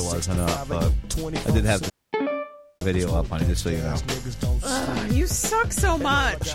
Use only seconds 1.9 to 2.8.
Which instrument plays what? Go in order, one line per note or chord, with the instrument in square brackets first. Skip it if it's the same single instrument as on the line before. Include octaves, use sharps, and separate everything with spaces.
[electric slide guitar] A4
C#4
D5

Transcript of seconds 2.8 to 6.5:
video up, honey, just so you know. Ugh, you suck so much.